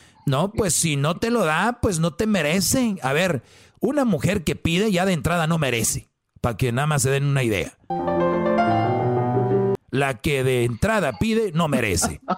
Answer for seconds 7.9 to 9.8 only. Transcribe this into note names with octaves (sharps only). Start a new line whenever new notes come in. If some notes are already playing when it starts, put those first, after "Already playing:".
Already playing: F3 G5
F2
D5
F3 C5
A3 C5
A3 D5
F5
A2 G5
B2
B2
B2
G3
G3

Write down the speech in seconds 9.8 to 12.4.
La que de entrada pide no merece.